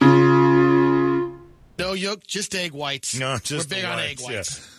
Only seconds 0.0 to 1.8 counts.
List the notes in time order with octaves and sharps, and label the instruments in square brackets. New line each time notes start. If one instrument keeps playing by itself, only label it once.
[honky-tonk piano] C#3 [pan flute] F4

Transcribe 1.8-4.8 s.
No yolk, just egg whites. No, just We're big the on whites, egg whites.